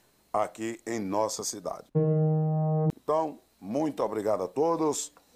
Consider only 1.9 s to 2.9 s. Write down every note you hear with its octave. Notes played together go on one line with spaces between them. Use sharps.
D#3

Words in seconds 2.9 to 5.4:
Então, muito obrigado a todos